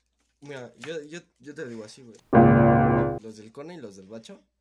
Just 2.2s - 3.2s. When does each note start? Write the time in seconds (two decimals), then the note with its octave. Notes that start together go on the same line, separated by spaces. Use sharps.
2.33 G#1 C#2 A#2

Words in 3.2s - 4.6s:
Los del Cona y los del Bacho